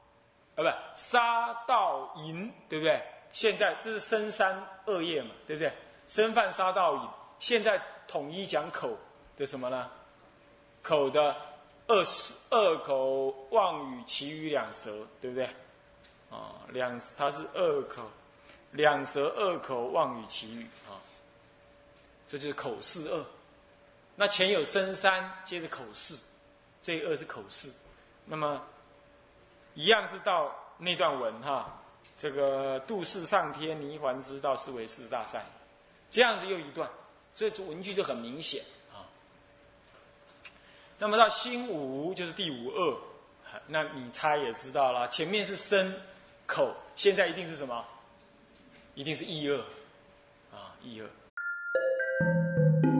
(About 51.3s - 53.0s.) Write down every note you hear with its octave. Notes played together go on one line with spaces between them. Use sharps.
F6
C5
G6
E3
D#3
C4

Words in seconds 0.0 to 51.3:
啊，不杀盗淫，对不对？现在这是深三恶业嘛，对不对？生犯杀盗淫，现在统一讲口的什么呢？口的二四二口妄语，其余两舌，对不对？啊，两它是二口，两舌二口妄语其余啊，这就是口四二。那前有深三，接着口四，这二是口四。那么一样是到那段文哈，这个度世上天泥环之道，是为四大善。这样子又一段，所以文句就很明显。那么到心五就是第五恶，那你猜也知道了，前面是身口，现在一定是什么？一定是意恶，啊，意恶。